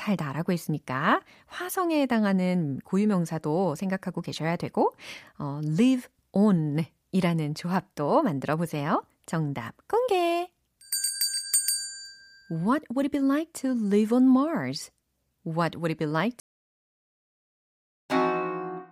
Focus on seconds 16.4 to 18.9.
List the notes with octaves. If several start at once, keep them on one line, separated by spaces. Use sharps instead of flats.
E3 F3 C4 D#4 F#4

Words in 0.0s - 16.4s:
살다 라고 했으니까, 화성에 해당하는 고유명사도 생각하고 계셔야 되고, 어, live on 이라는 조합도 만들어 보세요. 정답 공개! What would it be like to live on Mars? What would it be like